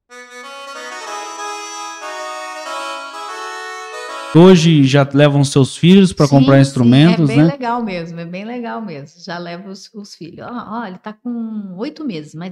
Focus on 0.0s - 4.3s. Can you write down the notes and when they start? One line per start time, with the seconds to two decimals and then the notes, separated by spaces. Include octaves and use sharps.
0.11 B3
0.30 B3
0.43 C#4
0.67 C#4
0.75 B3 D#4
0.91 D#4 F#4
1.01 A4
1.06 E4 G#4
1.37 E4 G#4
2.02 D#4 F#4
2.55 D#4
2.65 C#4 E4
3.13 E4 G#4
3.28 F#4 A4
3.92 B4 D#5
4.08 C#4 E4